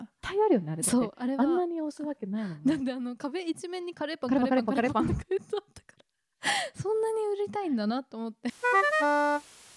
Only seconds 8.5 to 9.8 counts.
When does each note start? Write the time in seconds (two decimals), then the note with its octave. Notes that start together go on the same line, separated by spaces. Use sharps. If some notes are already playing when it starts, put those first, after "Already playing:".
8.64 B4
8.73 G4
8.82 D5
8.92 D#5
9.01 D4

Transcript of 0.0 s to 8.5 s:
絶対あるよねあれそうあれは。あんなに押すわけないもんね。なんであの壁一面にカレーパンカレーパンカレーパンカレーパン。カレーパンってたからそんなに売りたいんだなと思って。